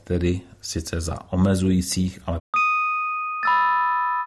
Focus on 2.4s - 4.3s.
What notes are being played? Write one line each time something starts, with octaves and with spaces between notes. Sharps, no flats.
D#6 D#7
B5 E6 A6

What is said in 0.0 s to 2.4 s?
tedy sice za omezujících, ale